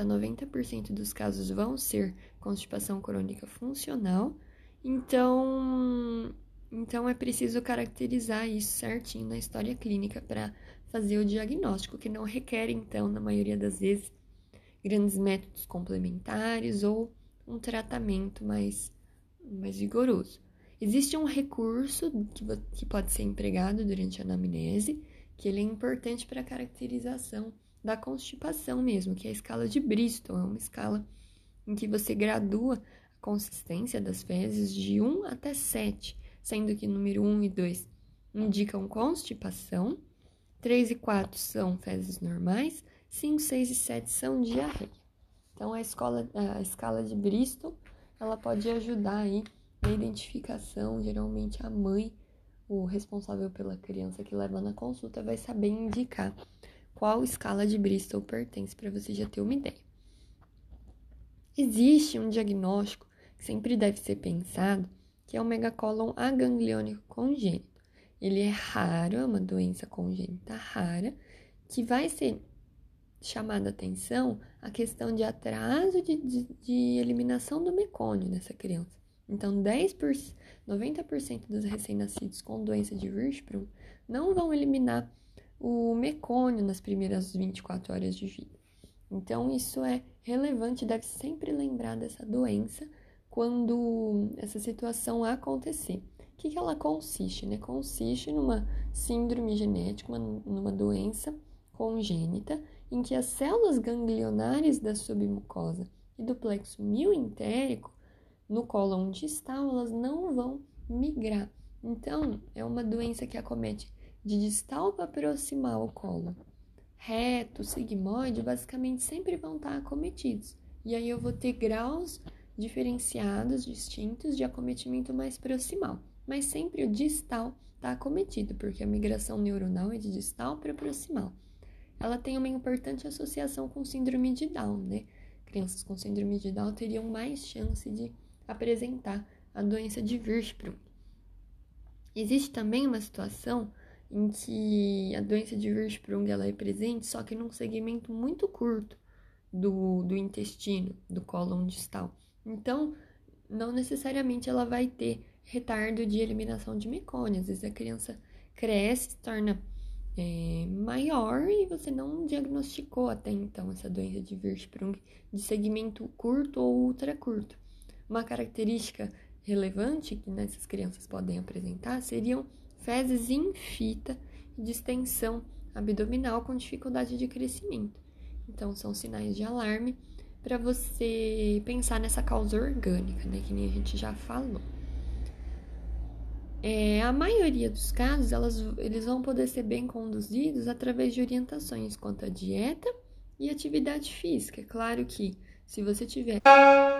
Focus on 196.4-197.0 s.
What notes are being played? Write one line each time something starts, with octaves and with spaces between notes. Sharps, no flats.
C#4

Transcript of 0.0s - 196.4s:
90% dos casos vão ser constipação crônica funcional. Então, então é preciso caracterizar isso certinho na história clínica para fazer o diagnóstico, que não requer, então, na maioria das vezes, grandes métodos complementares ou um tratamento mais, mais vigoroso. Existe um recurso que, que pode ser empregado durante a anamnese, que ele é importante para a caracterização da constipação mesmo, que é a escala de Bristol, é uma escala em que você gradua a consistência das fezes de 1 até 7, sendo que número 1 e 2 indicam constipação 3 e 4 são fezes normais, 5, 6 e 7 são diarreia. Então, a, escola, a escala de Bristol, ela pode ajudar aí na identificação, geralmente a mãe, o responsável pela criança que leva na consulta, vai saber indicar qual escala de Bristol pertence, para você já ter uma ideia. Existe um diagnóstico que sempre deve ser pensado, que é o megacólon agangliônico congênito. Ele é raro, é uma doença congênita rara, que vai ser chamada atenção a questão de atraso de, de, de eliminação do mecônio nessa criança. Então, 10%, 90% dos recém-nascidos com doença de Hirschsprung não vão eliminar o mecônio nas primeiras 24 horas de vida. Então, isso é relevante, deve sempre lembrar dessa doença quando essa situação acontecer. O que, que ela consiste? Né? Consiste numa síndrome genética, uma, numa doença congênita, em que as células ganglionares da submucosa e do plexo mioentérico no cólon distal, elas não vão migrar. Então, é uma doença que acomete de distal para proximal o cólon. Reto, sigmoide, basicamente sempre vão estar acometidos. E aí eu vou ter graus diferenciados, distintos de acometimento mais proximal mas sempre o distal está acometido, porque a migração neuronal é de distal para proximal. Ela tem uma importante associação com síndrome de Down, né? Crianças com síndrome de Down teriam mais chance de apresentar a doença de Hirschsprung. Existe também uma situação em que a doença de Hirschsprung ela é presente, só que num segmento muito curto do, do intestino, do cólon distal. Então, não necessariamente ela vai ter retardo de eliminação de mecônio. Às vezes a criança cresce, se torna é, maior e você não diagnosticou até então essa doença de Hirschsprung de segmento curto ou ultra curto. Uma característica relevante que nessas crianças podem apresentar seriam fezes em fita e distensão abdominal com dificuldade de crescimento. Então, são sinais de alarme para você pensar nessa causa orgânica, né, que nem a gente já falou. É, a maioria dos casos, elas, eles vão poder ser bem conduzidos através de orientações quanto à dieta e atividade física. É claro que se você tiver